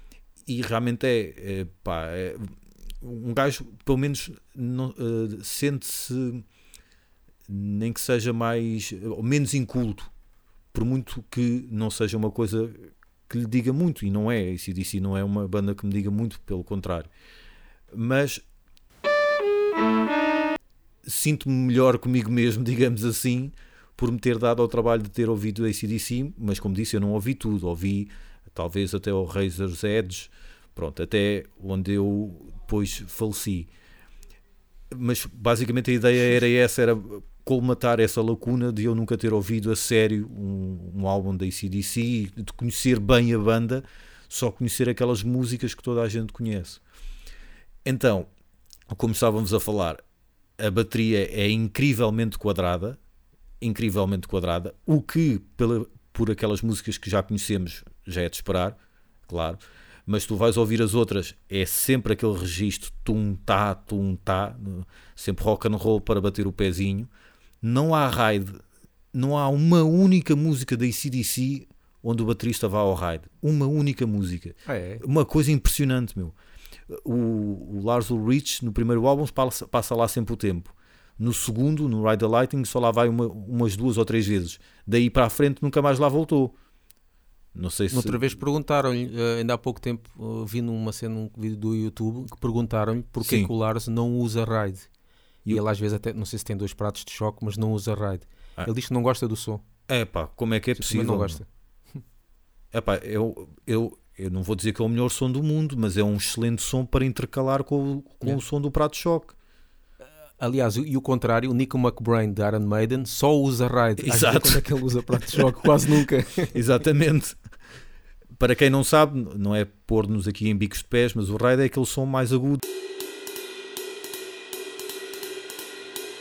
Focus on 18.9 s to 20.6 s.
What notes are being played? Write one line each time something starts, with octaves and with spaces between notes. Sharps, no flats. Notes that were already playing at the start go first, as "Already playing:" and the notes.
D5
G#4
A3 E4
D4 D#4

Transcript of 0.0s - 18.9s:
E realmente é, é, pá, é- um gajo, pelo menos, eh, sente-se, nem que seja mais, ou menos inculto, por muito que não seja uma coisa que lhe diga muito, e não é, a ACDC não é uma banda que me diga muito, pelo contrário. Mas